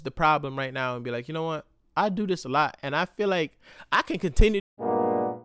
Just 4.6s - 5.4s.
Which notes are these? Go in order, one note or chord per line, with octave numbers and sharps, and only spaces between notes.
G2 A#2 G#3 A#3 B3